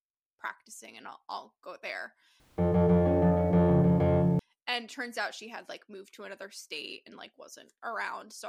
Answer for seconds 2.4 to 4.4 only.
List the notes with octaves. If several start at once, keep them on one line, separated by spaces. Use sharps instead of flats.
F2
F2
F2
C#4
F3
C#4
F2
C#3
F2
F2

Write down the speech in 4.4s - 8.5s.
And turns out she had like moved to another state and like wasn't around, so